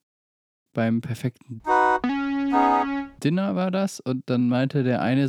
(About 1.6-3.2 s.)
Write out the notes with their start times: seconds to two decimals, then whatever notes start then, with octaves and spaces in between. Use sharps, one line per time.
1.66 D#4 F#4 B4
2.04 B3
2.09 C#4
2.52 B3 D#4 G#4